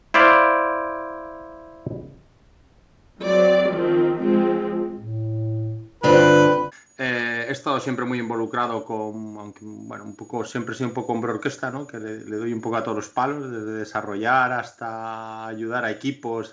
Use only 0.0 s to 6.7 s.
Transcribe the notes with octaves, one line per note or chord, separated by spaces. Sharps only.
E4 C5 D5 F5
F#3 C4 D5
D#3 F3 C4
F3 G#3 C4
A2
G2 D3 C4 F4 B4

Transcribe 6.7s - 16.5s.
eh, he estado siempre muy involucrado con, aunque bueno, un poco, siempre he sido un poco hombre orquesta, ¿no? Que le, doy un poco a todos los palos, desde desarrollar hasta ayudar a equipos,